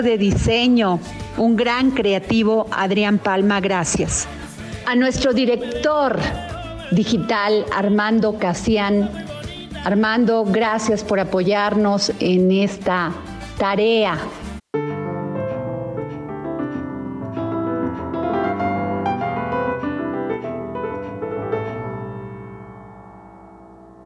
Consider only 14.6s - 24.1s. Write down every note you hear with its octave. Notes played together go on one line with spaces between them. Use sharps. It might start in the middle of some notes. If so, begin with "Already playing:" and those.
D3 A4
G2
F3
G2
A2 C5
B1
E3
B3
D3 A4
D2
A3 G4
C4 E4
C3 D4
F2
G3
F2
A2
A1 E4
G3 E4
B3
F2
F1
E3 E4
F4
A3 G4
G2 F5
G1 F5
E3
G3
B2 G5
E2 F5
A3 B4
C4 B4
C3 B4
F2 D4
G3 E4
B3 G4
B2 A4
E2 E5
G3
B3 B4
A4
G2 B4
A1
E3 A4
A4
A1
G4
A2 A4
B1
G3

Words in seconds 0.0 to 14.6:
de diseño, un gran creativo, Adrián Palma, gracias. A nuestro director digital, Armando Casian. Armando, gracias por apoyarnos en esta tarea